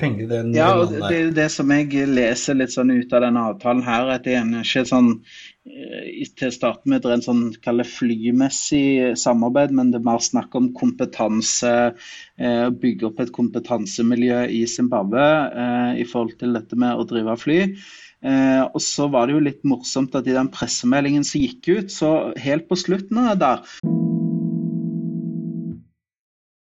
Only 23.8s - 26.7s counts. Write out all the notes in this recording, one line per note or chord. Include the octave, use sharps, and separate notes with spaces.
E3 F3 G#3 A#3 C#4 E4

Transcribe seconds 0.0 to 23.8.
penger i den Ja, og det er jo det som jeg leser litt sånn ut av denne avtalen her, at det er ikke sånn eh, til å starte med det er en sånn kalle flymessig samarbeid, men det er mer snakk om kompetanse, eh, bygge opp et kompetansemiljø i Zimbabwe eh, i forhold til dette med å drive fly. Eh, og så var det jo litt morsomt at i den pressemeldingen som gikk ut, så helt på slutten av det der,